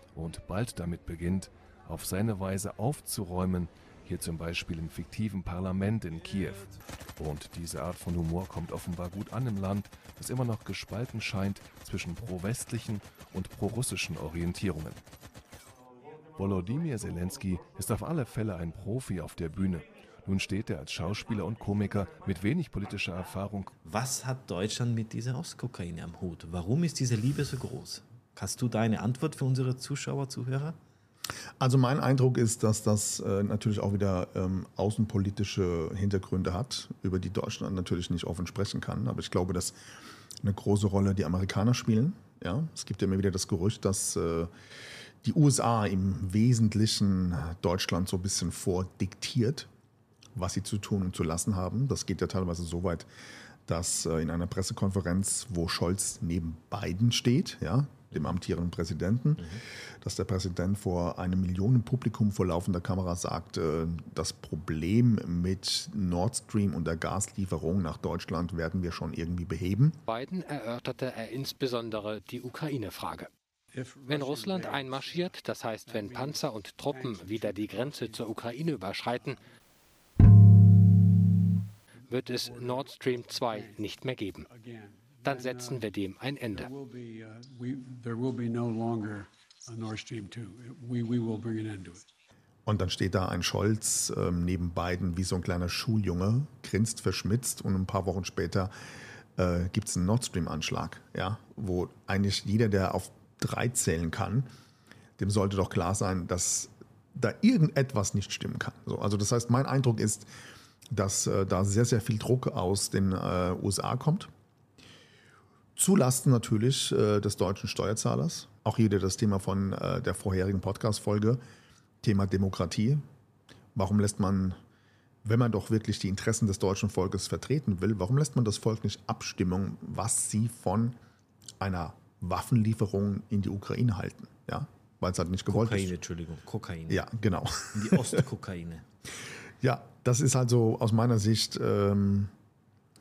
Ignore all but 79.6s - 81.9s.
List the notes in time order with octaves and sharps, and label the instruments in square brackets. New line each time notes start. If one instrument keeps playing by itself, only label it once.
[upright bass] G#2 F3